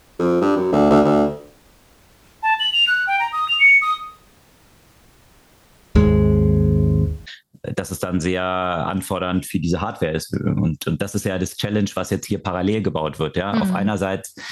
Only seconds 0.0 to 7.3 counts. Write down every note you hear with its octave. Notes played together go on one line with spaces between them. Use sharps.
F2
G2
F#2
D2
D2
D2
A5
F#7
F7
F#6
G5
A#5
D#6
F7
C#7
D#6
G#1 D#2 G#3